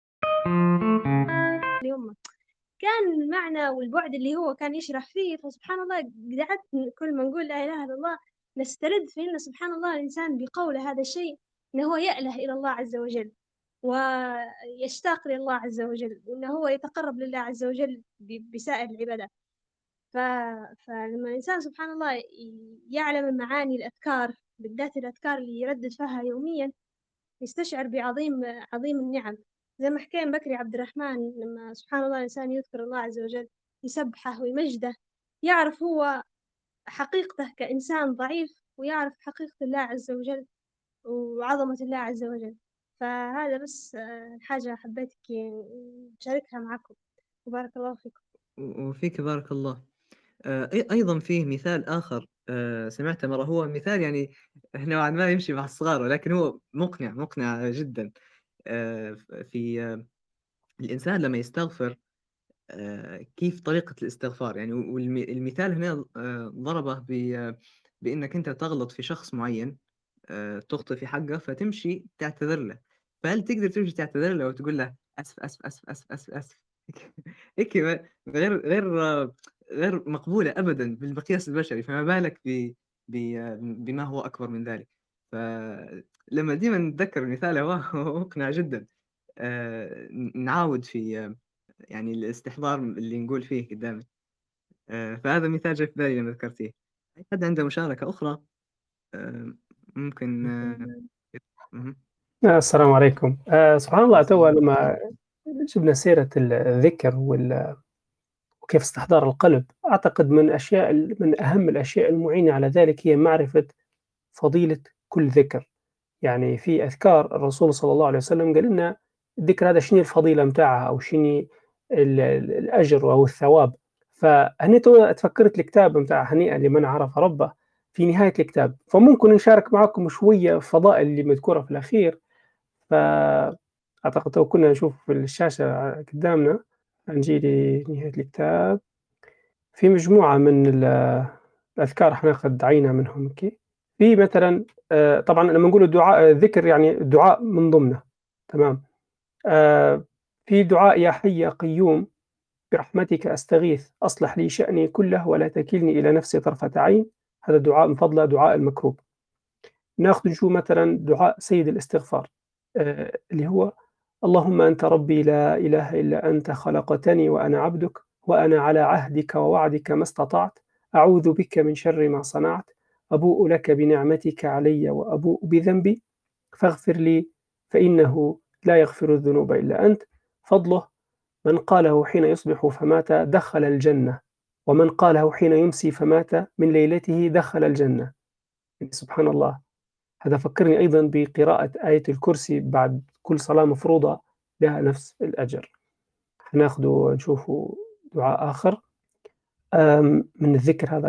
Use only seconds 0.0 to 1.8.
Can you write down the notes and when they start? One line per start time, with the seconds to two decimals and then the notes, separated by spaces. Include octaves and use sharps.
0.23 D#5
0.46 F3
0.81 A3
1.05 C#3
1.28 E4
1.63 C5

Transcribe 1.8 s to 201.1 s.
لأمه. كان المعنى والبعد اللي هو كان يشرح فيه فسبحان الله قعدت كل ما نقول لا إله إلا الله نسترد في إن سبحان الله الإنسان بقوله هذا الشيء. إنه هو يأله إلى الله عز وجل ويشتاق لله عز وجل وإنه هو يتقرب لله عز وجل بسائر العبادات ف... فلما الإنسان سبحان الله يعلم معاني الأذكار بالذات الأذكار اللي يردد فيها يوميا يستشعر بعظيم عظيم النعم. زي ما حكينا بكري عبد الرحمن لما سبحان الله الإنسان يذكر الله عز وجل يسبحه ويمجده يعرف هو حقيقته كإنسان ضعيف ويعرف حقيقة الله عز وجل وعظمة الله عز وجل. فهذا بس آه، حاجة حبيت كي نشاركها معكم وبارك الله فيكم. وفيك بارك الله. أي أيضًا فيه مثال آخر آآ سمعته مرّة، هو مثال يعني نوعًا ما يمشي مع الصغار، ولكن هو مقنع، مقنع جدًا. في آه، الإنسان لمّا يستغفر كيف طريقة الاستغفار، يعني والم المثال هنا ضربه ب بإنك أنت تغلط في شخص معيّن تخطئ في حقه، فتمشي تعتذر له، فهل تقدر تمشي تعتذر له وتقول له آسف، آسف، آسف، آسف، آسف، آسف؟ هيك غير غير آه، غير مقبولة أبدًا بالمقياس البشري، فما بالك ب بما هو أكبر من ذلك، فلمّا ديمًا نتذكر المثال هو مقنع جدًا. ن نعاود في يعني الاستحضار اللي نقول فيه قدّامي، آآ فهذا مثال جه في بالي لمّا ذكرتيه. حد عنده مشاركة أخرى؟ آآ ممكن آه،. آه، السلام عليكم. آآ سبحان الله السلام لمّا جبنا سيرة ال الذكر وال وكيف استحضار القلب، أعتقد من أشياء من أهم الأشياء المعينة على ذلك هي معرفة فضيلة كل ذكر. يعني في أذكار الرسول صلى الله عليه وسلم قال لنا الذكر هذا شنو الفضيلة متاعها أو شنو ال ال الأجر أو الثواب. فهني تو تفكرت الكتاب متاع هنيئًا لمن عرف ربه في نهاية الكتاب، فممكن نشارك معاكم شوية فضائل اللي مذكورة في الأخير. فأعتقد تو كنا نشوف في الشاشة قدامنا نجي لنهاية الكتاب. في مجموعة من ال الأذكار حناخد عينة منهم هيك في مثلًا آآ طبعًا لمّا نقول الدعاء الذكر يعني الدعاء من ضمنه. تمام، آآ في دعاء يا حي يا قيوم برحمتك أستغيث أصلح لي شأني كله ولا تكلني إلى نفسي طرفة عين، هذا دعاء من فضله دعاء المكروب. ناخذ مثلًا دعاء سيد الاستغفار آآ اللي هو اللهم أنت ربي لا إله إلا أنت خلقتني وأنا عبدك وأنا على عهدك ووعدك ما استطعت أعوذ بك من شر ما صنعت أبوء لك بنعمتك علي وأبوء بذنبي فاغفر لي فإنه لا يغفر الذنوب إلا أنت فضله من قاله حين يصبح فمات دخل الجنة ومن قاله حين يمسي فمات من ليلته دخل الجنة. يعني سبحان الله هذا فكرني أيضا بقراءة آية الكرسي بعد كل صلاة مفروضة لها نفس الأجر. هناخده نشوفه دعاء آخر. من الذكر هذا